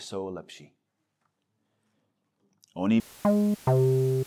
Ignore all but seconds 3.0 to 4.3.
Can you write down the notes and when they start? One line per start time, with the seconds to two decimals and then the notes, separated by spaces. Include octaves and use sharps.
3.25 G#3
3.67 C3